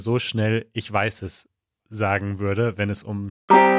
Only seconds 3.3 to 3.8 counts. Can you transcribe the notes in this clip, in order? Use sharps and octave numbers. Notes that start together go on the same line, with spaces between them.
G3 C4 G4 A#5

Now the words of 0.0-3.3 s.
so schnell ich weiß es sagen würde, wenn es um